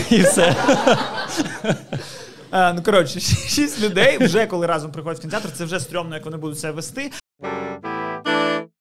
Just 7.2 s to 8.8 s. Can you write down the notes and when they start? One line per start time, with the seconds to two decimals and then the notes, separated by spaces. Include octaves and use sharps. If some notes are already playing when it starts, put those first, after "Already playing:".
7.41 F#2 C#3 G3 D4 A4
7.83 A2 E3 B3 E4 G4
8.25 E3 A3 D4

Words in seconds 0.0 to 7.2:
І все. Ну, коротше, ші- шість людей вже коли разом приходять в кінотеатр, це вже стрьомно, як вони будуть себе вести.